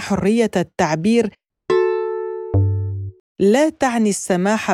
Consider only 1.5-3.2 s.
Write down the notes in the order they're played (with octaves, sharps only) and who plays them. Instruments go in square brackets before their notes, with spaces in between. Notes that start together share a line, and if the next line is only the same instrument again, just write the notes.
[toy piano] F#4 [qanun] A4
[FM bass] G2